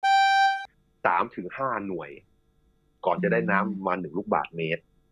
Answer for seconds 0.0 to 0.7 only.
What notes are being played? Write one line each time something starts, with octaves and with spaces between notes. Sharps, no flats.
G5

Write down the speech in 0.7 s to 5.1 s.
สามถึงห้าหน่วยก่อนจะได้น้ำมาหนึ่งลูกบาทเมตร